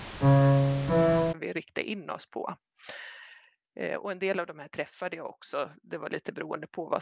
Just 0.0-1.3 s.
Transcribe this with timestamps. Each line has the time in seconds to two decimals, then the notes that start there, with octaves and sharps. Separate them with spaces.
0.22 C#3
0.89 E3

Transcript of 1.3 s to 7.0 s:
vi rikta in oss på? Eh, och en del av de här träffade jag också. Det var lite beroende på vad